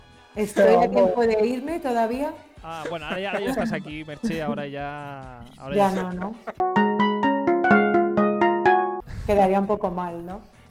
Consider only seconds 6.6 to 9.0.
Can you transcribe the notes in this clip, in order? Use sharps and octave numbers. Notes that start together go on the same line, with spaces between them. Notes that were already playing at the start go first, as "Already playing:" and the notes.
Already playing: F#4
G#3 A#5
G#3 B5
C#4 A#5
F4
F#5
G#3 F5
F4
G#3 D#5
F4 A#5
F#4 G#5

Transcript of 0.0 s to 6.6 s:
¿Estoy a tiempo de irme todavía? Ah, bueno, ahora ya, estás aquí, Merche, ahora ya... ya, no, ¿no?